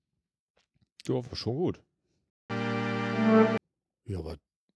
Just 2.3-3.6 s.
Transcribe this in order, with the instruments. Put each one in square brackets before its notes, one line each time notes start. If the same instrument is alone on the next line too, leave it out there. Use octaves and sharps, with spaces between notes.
[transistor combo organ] A#2 G3 D4
[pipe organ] A3